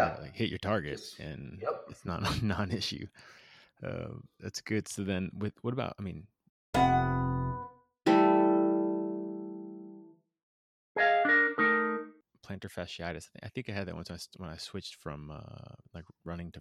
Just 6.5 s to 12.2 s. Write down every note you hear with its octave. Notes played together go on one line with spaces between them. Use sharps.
F1 C3 B3 F#5
E3 G3 A3 A4
G#4 D#5 F5
D4 A#4
A3 D#4 A#4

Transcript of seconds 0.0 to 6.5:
Yeah. Like hit your target, just, and yep. it's not a non-issue. Uh, that's good. So then, with what about? I mean,